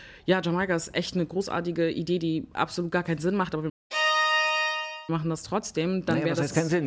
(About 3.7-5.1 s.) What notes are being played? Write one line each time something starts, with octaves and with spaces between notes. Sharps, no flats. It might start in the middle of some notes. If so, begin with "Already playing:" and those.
D#5 A#5